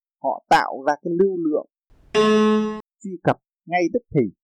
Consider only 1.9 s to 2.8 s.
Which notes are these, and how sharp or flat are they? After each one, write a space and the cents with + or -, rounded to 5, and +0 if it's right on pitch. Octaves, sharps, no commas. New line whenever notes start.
A3 -45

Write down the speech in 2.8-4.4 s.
truy cập ngay tức thì.